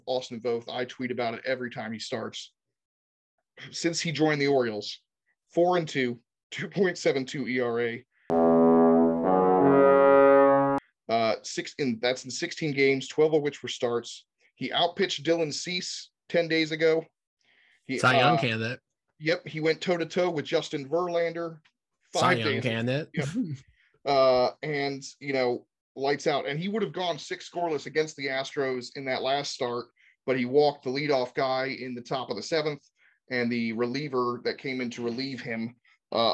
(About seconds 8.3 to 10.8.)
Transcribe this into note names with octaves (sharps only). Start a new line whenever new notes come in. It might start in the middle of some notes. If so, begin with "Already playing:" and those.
Already playing: E2
F#2
C#3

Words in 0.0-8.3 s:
Austin Voth. I tweet about it every time he starts. Since he joined the Orioles, four and two, 2.72 ERA,